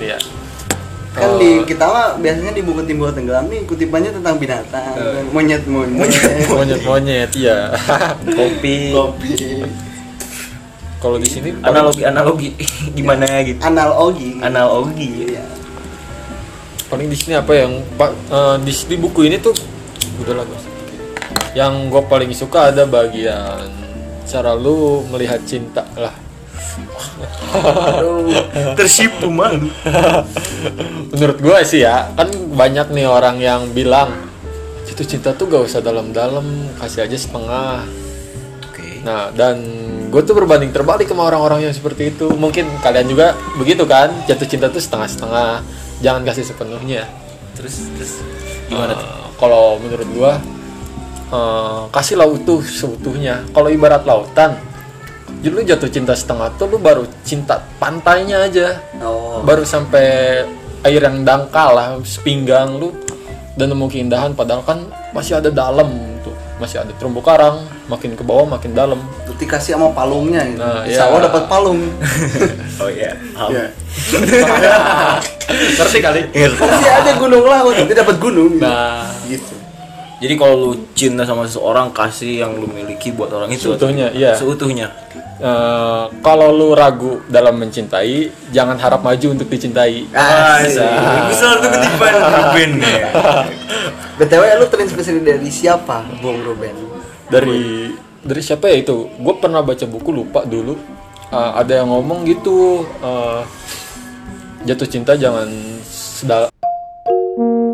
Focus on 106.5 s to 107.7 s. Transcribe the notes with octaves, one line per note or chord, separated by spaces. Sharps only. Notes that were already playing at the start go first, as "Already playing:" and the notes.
F5
F#4 A#4 F5
A#3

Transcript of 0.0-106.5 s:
nih ya. Kan Oh. di kita mah biasanya di buku timbul tenggelam nih kutipannya tentang binatang, monyet monyet. monyet-monyet iya. kopi Kopi. Kalau di sini analogi analogi gimana ya gitu Analogi. analogi Iya. paling di sini apa yang pak eh, di, di buku ini tuh udah lah. Yang gue paling suka ada bagian cara lu melihat cinta lah. Aduh tersipu malu Menurut gue sih ya, kan banyak nih orang yang bilang jatuh cinta tuh gak usah dalam-dalam, kasih aja setengah. oke Nah, dan gue tuh berbanding terbalik sama orang-orang yang seperti itu. Mungkin kalian juga begitu kan? Jatuh cinta tuh setengah-setengah, jangan kasih sepenuhnya. terus terus gimana tuh Eh, Kalau menurut gua, eh, kasihlah utuh seutuhnya. Kalau ibarat lautan, jadi lu jatuh cinta setengah tuh lu baru cinta pantainya aja, Oh. baru sampai air yang dangkal lah, sepinggang lu dan nemu keindahan. Padahal kan masih ada dalam tuh, masih ada terumbu karang, makin ke bawah makin dalam. Berarti kasih sama palungnya gitu. Nah, Insya iya. Allah dapat palung. oh iya paham Iya. Ngerti kali? Kasih aja gunung laut, nanti dapat gunung. Nah, Gitu. Jadi kalau lu cinta sama seseorang kasih yang lu miliki buat orang itu Seutuhnya, iya. Seutuhnya. eh, kalau lu ragu dalam mencintai, jangan harap maju untuk dicintai. Asik. Bisa tuh ketiban Ruben ya. BTW lu terinspirasi dari siapa, Bung Ruben? dari dari siapa ya itu gue pernah baca buku lupa dulu Uh, ada yang ngomong gitu uh, jatuh cinta jangan sedal-